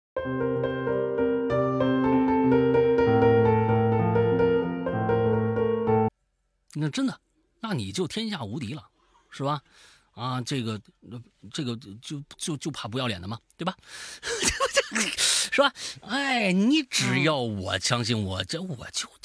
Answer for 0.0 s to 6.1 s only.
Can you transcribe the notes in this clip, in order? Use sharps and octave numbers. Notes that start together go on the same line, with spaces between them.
C5
C3
A#4
C3
C5
G3 A#4
C4 A#4
C3 D5
C3 C5
A4
C4
A4
C3
A#4
C4 A#4
A#4
A2
A#4
A3
A4
A2 A#4
A4
F3
A#4
C4
A#4
F3 A#4
C5
A2
A#4
A3
A#4
A3 A#4
A2 A4